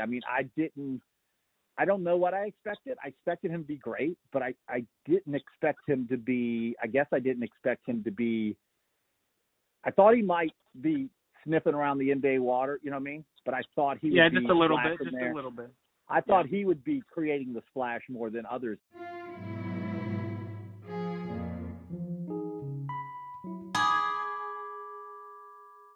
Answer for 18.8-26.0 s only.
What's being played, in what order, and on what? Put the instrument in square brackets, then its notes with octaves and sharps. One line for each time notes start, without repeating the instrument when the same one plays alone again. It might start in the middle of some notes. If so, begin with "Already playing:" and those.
[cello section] F4
G#2 B2 F#3 E4
F3 G#4
F2 A#2
[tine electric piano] E3 F3
D#4 G#4
C#3
B5
F#3 E4
[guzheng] G#4 [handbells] B5 D6 G#6